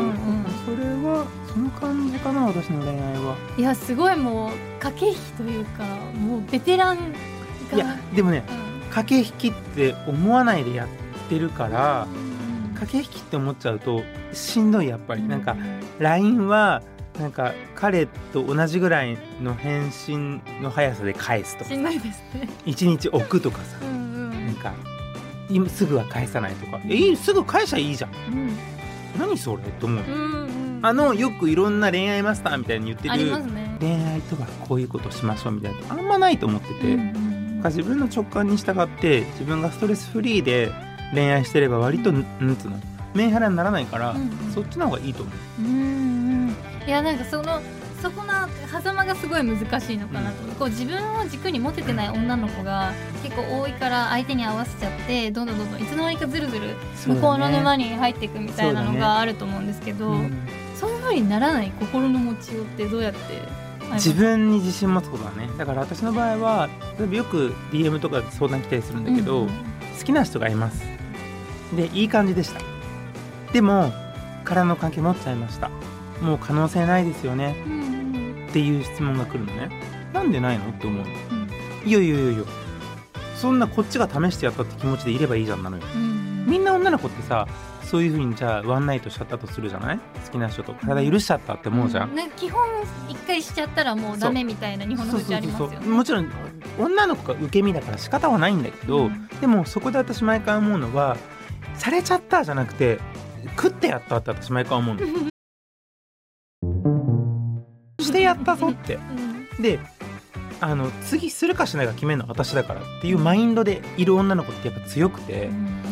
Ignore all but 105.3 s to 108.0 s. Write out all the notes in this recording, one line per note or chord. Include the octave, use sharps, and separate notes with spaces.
F2
F#2
D3
C3
A#2